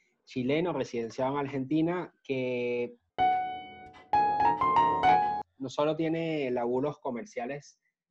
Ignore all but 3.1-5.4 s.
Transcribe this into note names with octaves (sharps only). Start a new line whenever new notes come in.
F#5
G#5
G#5
A#5
C6
A#5
F#5
G#5